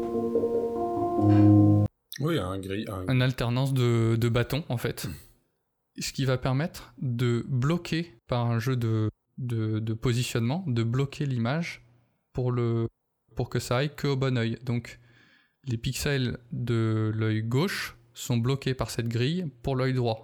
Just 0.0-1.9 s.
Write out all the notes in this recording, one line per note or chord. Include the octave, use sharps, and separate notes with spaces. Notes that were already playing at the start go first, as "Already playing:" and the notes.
Already playing: A#3 F4
A#3
A#4
A#4
F4
F4
G#2
G#2
D#3